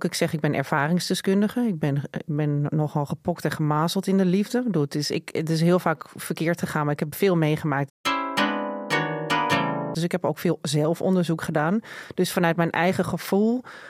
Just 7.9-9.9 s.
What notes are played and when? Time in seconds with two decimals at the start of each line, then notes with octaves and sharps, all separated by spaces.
8.05 C#4 E4 G4 C5 E5
8.37 G#3 B3 C4 D4 B4
8.90 D#3 E3 D4 F#4 C#5
9.30 A#3 B3 D4 G#4 A#4 B4
9.50 C#3 E3 G3 A3 C4